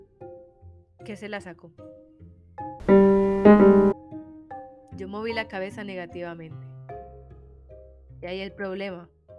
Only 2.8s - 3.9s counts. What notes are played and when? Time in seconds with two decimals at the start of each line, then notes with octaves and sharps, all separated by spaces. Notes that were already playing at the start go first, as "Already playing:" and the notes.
2.89 G3
3.45 G#3
3.60 G3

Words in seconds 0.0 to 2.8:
¿Qué se la sacó?